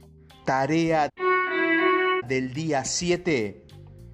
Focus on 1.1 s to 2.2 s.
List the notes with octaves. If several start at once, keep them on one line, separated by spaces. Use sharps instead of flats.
F#4
E4
F#4